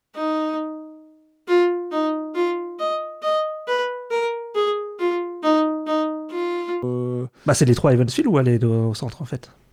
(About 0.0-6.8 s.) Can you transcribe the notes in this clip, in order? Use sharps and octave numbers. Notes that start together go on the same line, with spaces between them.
D#4
F4
D#4
F4
D#5
D#5
B4
A#4
G#4
F4
D#4
D#4
F4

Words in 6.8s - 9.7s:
euh, Bah, c'est les trois Evansville ou elle est de- au centre, en fait?